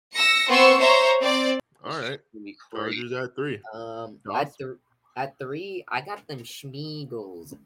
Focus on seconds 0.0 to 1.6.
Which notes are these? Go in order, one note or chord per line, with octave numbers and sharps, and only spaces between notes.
E6 A#6 C#7
B3 C4 C5 C#6 E6 C#7
C5 C#5 E5 A#5 C#6
C4 D5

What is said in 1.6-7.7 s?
All right. just gonna be crazy. Chargers at three. Um, at, th- at three, I got them Schmeagles.